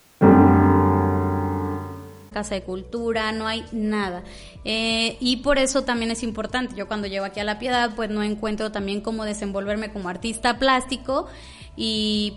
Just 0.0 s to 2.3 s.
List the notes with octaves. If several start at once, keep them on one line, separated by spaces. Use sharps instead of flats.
F#2 D3 G3 A3 C4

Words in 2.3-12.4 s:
casa de cultura, no hay nada. Eh, y por eso también es importante. Yo cuando llego aquí a La Piedad, pues no encuentro también cómo desenvolverme como artista plástico y